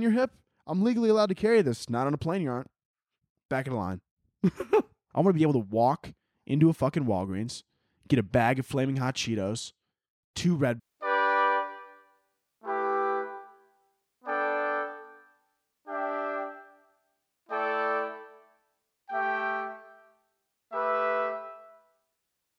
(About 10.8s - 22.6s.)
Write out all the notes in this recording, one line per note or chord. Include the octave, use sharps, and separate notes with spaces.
D4 G4 B4 D5 G5
A3 E4 G4 B4
B3 D4 A4 D5 G5
D4 G4 E5 G5
A3 E4 A4 D5 G5
A3 G4 E5 G5
A3 G4 B4 E5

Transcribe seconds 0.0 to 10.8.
your hip? I'm legally allowed to carry this. Not on a plane, you aren't. Back of the line. I want to be able to walk into a fucking Walgreens, get a bag of flaming hot Cheetos, two Red